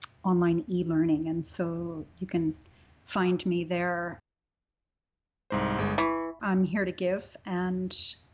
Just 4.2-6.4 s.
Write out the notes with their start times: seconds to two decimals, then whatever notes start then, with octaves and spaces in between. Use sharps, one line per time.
5.50 C2 G#2 C5
5.78 G1 G#3
5.98 E3 B5 C#6